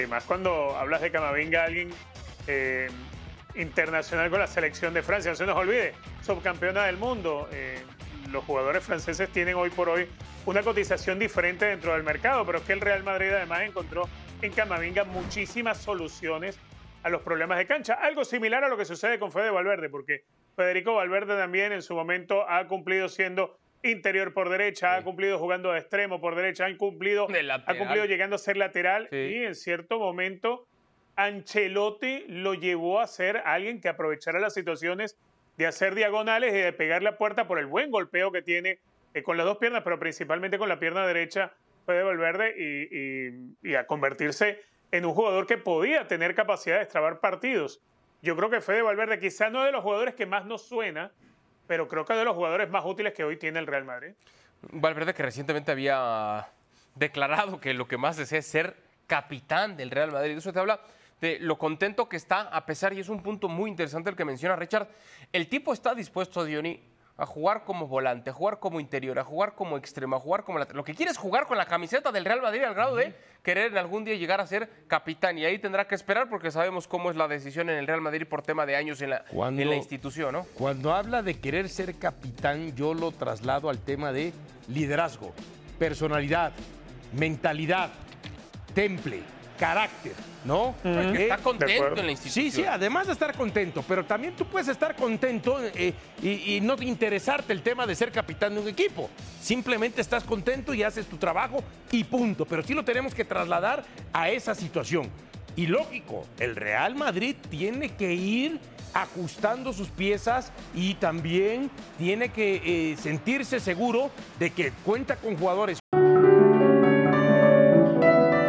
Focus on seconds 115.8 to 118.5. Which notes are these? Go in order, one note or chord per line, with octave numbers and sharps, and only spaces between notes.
D3 F#4
D3
G4
A3
G4
C#4
D3 C#5
D3
D5
A3
C#5
D5
C#4
E3
B3
E5
B3
D5